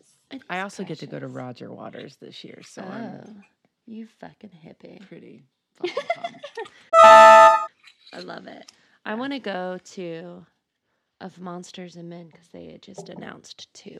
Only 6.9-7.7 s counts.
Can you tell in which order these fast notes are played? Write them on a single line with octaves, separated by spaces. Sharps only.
E5 D#6 A5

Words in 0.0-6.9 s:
It I is also get to go to. Roger Waters this year, so Oh, I'm you fucking hippie. pretty fucking pumped.